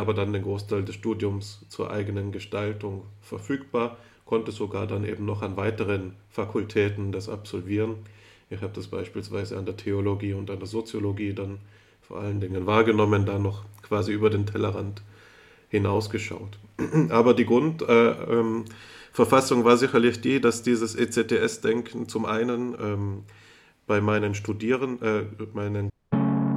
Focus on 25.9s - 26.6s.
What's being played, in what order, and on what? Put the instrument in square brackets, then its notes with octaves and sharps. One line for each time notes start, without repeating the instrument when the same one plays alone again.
[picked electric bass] C#3 F#3 A3 C#4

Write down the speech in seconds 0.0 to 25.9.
aber dann den Großteil des Studiums zur eigenen Gestaltung verfügbar, konnte sogar dann eben noch an weiteren Fakultäten das absolvieren. Ich habe das beispielsweise an der Theologie und an der Soziologie dann vor allen Dingen wahrgenommen, da noch quasi über den Tellerrand hinausgeschaut. Aber die Grundverfassung äh, ähm, war sicherlich die, dass dieses ECTS-Denken zum einen ähm, bei meinen Studierenden, äh, meinen